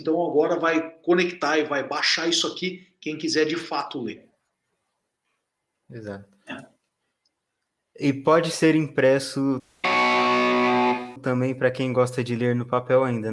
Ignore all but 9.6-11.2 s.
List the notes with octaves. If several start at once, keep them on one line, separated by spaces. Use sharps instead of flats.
B2 C#5